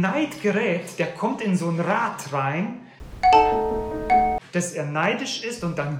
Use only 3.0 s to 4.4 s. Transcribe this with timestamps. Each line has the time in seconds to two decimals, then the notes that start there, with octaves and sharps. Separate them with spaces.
3.23 F#5
3.32 D#4 A4 A5
3.52 A3
3.71 A3
3.91 D#4
4.10 A3 F#5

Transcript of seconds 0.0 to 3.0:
Neid gerät, der kommt in so ein Rad rein,